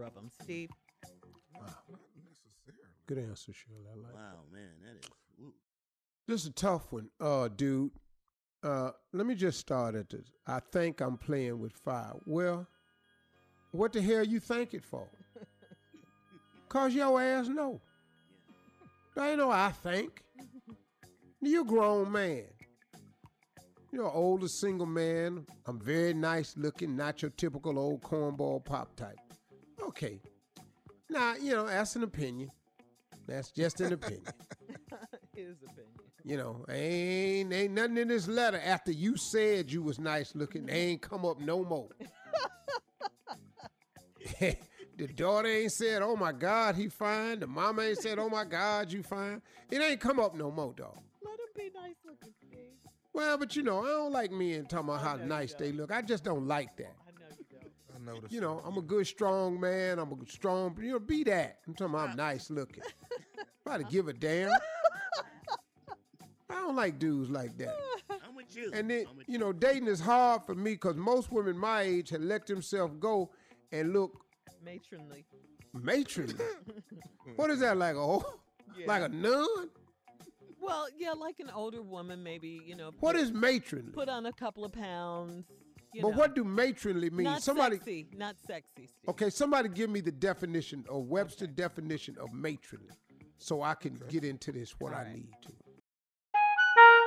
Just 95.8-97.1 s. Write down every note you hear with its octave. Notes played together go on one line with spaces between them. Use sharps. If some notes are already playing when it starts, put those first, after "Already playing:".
G#5
F#6
A#4 A#5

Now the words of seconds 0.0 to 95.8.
of them. Steve? Wow. Not necessarily. Good answer, Shirley. I like wow, man, that is. Ooh. This is a tough one, uh, dude. Uh, let me just start at this. I think I'm playing with fire. Well, what the hell you think it for? Cause your ass know. Ain't no I think. You a grown man. You're an older single man. I'm very nice looking, not your typical old cornball pop type. Okay. Now, you know, that's an opinion. That's just an opinion. His opinion. You know, ain't ain't nothing in this letter after you said you was nice looking. They ain't come up no more. the daughter ain't said, "Oh my God, he fine." The mama ain't said, "Oh my God, you fine." It ain't come up no more, dog. Let him be nice looking, Steve. Well, but you know, I don't like men talking about how nice they look. I just don't like that. I noticed. You know, I'm a good, strong man. I'm a strong, you know, be that. I'm talking about I'm nice looking. Probably give a damn. I don't like dudes like that. I'm with you. And then, I'm you know, dating is hard for me because most women my age have let themselves go and look Matronly. matronly. what is that like? A Yeah. like a nun? Well, yeah, like an older woman, maybe you know. What put- is matronly? Put on a couple of pounds. But know. what do matronly mean? Not somebody sexy. Not sexy. Steve. Okay, somebody give me the definition, a Webster definition of matronly, so I can get into this what I need to.